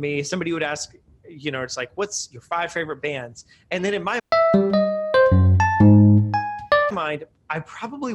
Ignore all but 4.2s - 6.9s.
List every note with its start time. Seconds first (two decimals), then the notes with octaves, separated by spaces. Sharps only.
4.32 E5
4.54 G3
4.73 D#5
5.14 C5
5.32 F#2
5.60 A5
5.80 G#2
6.34 G#5
6.72 D5